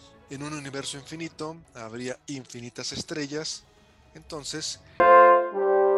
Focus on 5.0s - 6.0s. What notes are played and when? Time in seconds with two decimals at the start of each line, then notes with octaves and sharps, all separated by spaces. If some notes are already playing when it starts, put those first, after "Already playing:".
Already playing: A3 F4 C5
5.52 G3 D4 G4 C5